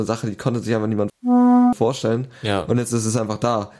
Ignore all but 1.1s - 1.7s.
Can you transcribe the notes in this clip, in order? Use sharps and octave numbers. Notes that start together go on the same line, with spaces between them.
B3